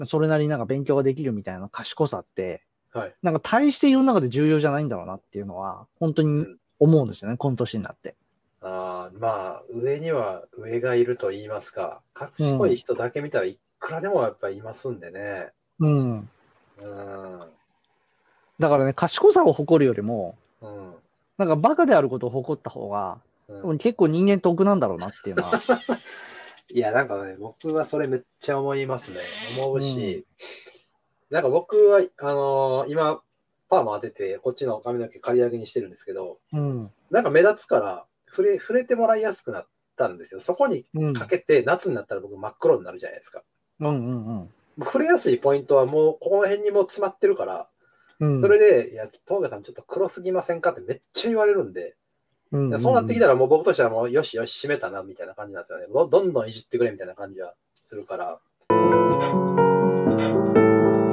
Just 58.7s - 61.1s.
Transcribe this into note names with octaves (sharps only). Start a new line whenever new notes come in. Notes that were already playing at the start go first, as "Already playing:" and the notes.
Already playing: A2 F3 A4 B4
F3
B4
C#3
F#3
C#3 A#4
F#3
A2
E3 G3
A2 A4
E3 G3